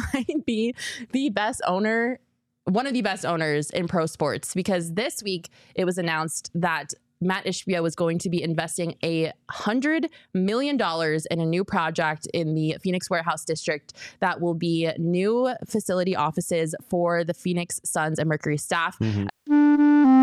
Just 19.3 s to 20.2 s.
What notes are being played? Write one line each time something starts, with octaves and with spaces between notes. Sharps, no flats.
D4
D4
C4